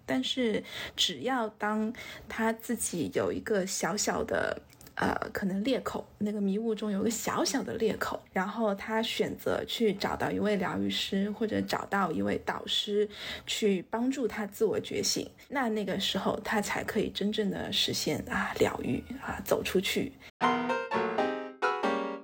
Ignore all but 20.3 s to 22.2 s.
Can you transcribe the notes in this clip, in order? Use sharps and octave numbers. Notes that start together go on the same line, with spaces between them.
B1 E2 B3 A#4 C6
A#4 C5
A#1 F#3 A3 A#4 C#5 A5
C4 D#4 G4 G#4
F#4 G#4 B4 E6 F6
G3 G#3 A#3 C#4 G4